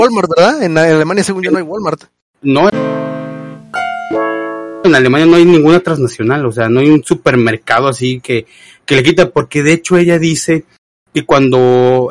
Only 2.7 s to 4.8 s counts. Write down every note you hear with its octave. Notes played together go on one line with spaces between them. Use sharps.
C3 D#3 A3 C4
F5 F#5 F6
E4 A4 C#5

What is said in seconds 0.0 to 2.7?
Walmart, ¿verdad? En Alemania, según yo, no hay Walmart. No,